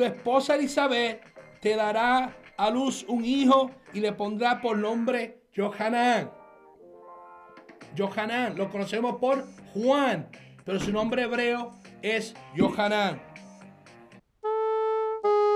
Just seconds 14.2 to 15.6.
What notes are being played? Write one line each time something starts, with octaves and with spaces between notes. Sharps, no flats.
A4
G#4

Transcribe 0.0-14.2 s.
esposa Elizabeth te dará a luz un hijo y le pondrá por nombre Johanán. Johanán, lo conocemos por Juan, pero su nombre hebreo es Johanán.